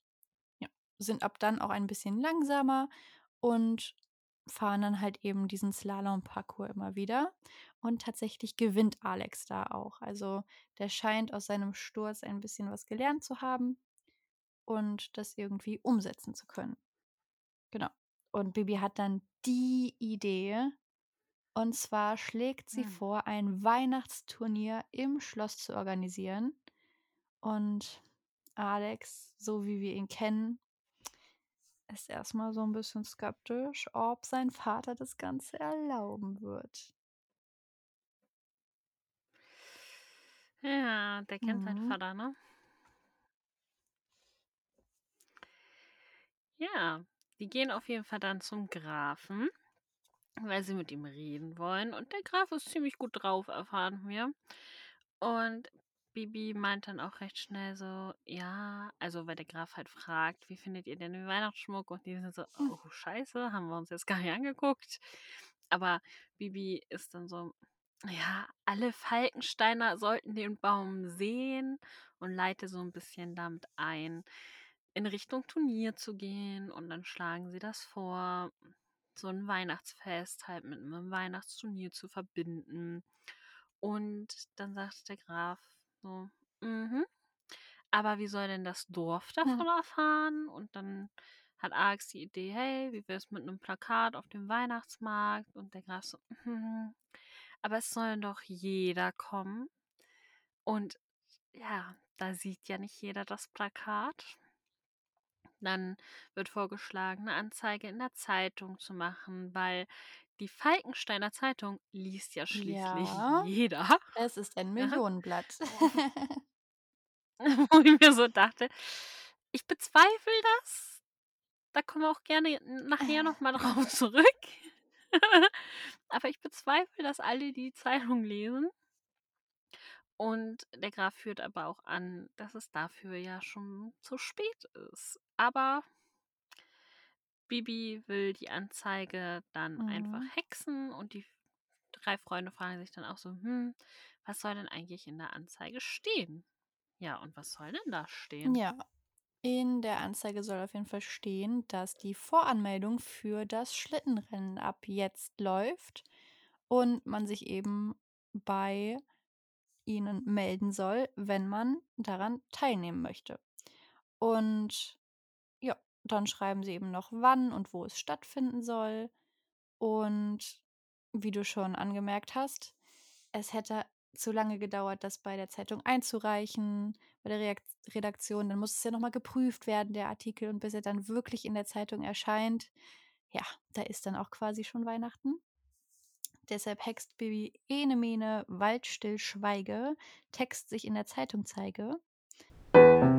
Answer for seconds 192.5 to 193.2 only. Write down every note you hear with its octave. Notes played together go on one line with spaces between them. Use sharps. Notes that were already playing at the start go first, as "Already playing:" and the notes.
E2 B4
C3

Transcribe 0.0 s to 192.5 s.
Ja, sind ab dann auch ein bisschen langsamer und fahren dann halt eben diesen Slalomparcours immer wieder. Und tatsächlich gewinnt Alex da auch. Also, der scheint aus seinem Sturz ein bisschen was gelernt zu haben und das irgendwie umsetzen zu können. Genau. Und Bibi hat dann die Idee, und zwar schlägt sie Mhm. vor, ein Weihnachtsturnier im Schloss zu organisieren. Und Alex, so wie wir ihn kennen ist erst mal so 'n bisschen skeptisch, ob sein Vater das Ganze erlauben wird. Ja, der kennt seinen Mhm. Vater, ne? Ja, die gehen auf jeden Fall dann zum Grafen, weil sie mit ihm reden wollen. Und der Graf ist ziemlich gut drauf, erfahren wir. Und Bibi meint dann auch recht schnell so, ja, also weil der Graf halt fragt, wie findet ihr denn den Weihnachtsschmuck? Und die sind so, Hm. oh scheiße, haben wir uns jetzt gar nicht angeguckt. Aber Bibi ist dann so, ja, alle Falkensteiner sollten den Baum sehen und leite so ein bisschen damit ein, in Richtung Turnier zu gehen. Und dann schlagen sie das vor, so ein Weihnachtsfest halt mit einem Weihnachtsturnier zu verbinden. Und dann sagt der Graf so, mhm. Aber wie soll denn das Dorf davon erfahren? Und dann hat Alex die Idee, hey, wie wär's mit einem Plakat auf dem Weihnachtsmarkt? Und der Graf so, mhm. Aber es soll doch jeder kommen. Und ja, da sieht ja nicht jeder das Plakat. Dann wird vorgeschlagen, eine Anzeige in der Zeitung zu machen, weil die Falkensteiner Zeitung liest ja schließlich Ja, jeder. es ist ein Millionenblatt. Wo ich mir so dachte, ich bezweifle das. Da kommen wir auch gerne nachher nochmal drauf zurück. Aber ich bezweifle, dass alle die Zeitung lesen. Und der Graf führt aber auch an, dass es dafür ja schon zu spät ist. Aber Bibi will die Anzeige dann Mhm. einfach hexen und die drei Freunde fragen sich dann auch so, hm, was soll denn eigentlich in der Anzeige stehen? Ja, und was soll denn da stehen? Ja, in der Anzeige soll auf jeden Fall stehen, dass die Voranmeldung für das Schlittenrennen ab jetzt läuft und man sich eben bei ihnen melden soll, wenn man daran teilnehmen möchte. Und dann schreiben sie eben noch, wann und wo es stattfinden soll. Und wie du schon angemerkt hast, es hätte zu lange gedauert, das bei der Zeitung einzureichen, bei der Redaktion. Dann muss es ja nochmal geprüft werden, der Artikel. Und bis er dann wirklich in der Zeitung erscheint, ja, da ist dann auch quasi schon Weihnachten. Deshalb hext Bibi ene mene waldstill schweige, Text sich in der Zeitung zeige.